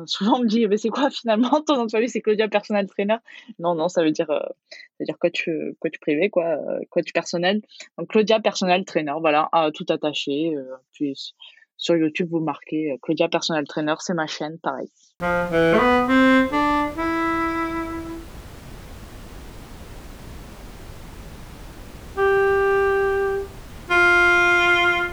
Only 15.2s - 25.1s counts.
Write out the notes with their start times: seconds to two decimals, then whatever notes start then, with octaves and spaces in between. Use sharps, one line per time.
15.21 F3
15.50 E3
15.73 A3
15.79 B3
16.08 C4
16.52 D4
16.96 E4
22.17 G4
23.90 F4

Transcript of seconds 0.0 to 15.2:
Souvent on me dit mais c'est quoi finalement ton nom de famille? C'est Claudia Personal Trainer. Non non ça veut dire euh, ça veut dire coach coach privé quoi, euh, coach personnel. Donc Claudia Personal Trainer voilà euh, tout attaché. Euh, puis sur YouTube vous marquez Claudia Personal Trainer c'est ma chaîne pareil.